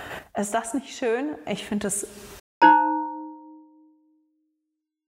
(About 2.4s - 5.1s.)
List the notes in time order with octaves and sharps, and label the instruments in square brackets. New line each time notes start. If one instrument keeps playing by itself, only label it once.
[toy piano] D#4 C5 A#5